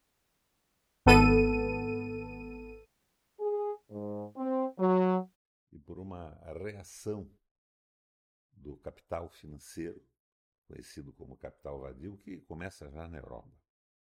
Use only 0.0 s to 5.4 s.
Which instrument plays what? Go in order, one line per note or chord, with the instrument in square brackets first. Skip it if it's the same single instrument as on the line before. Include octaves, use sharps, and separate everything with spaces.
[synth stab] G#1 B3 A4 D#7
[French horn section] G#4
G#2
C4
F#3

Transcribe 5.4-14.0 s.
e por uma reação do capital financeiro, conhecido como capital vadio, que começa já na Europa.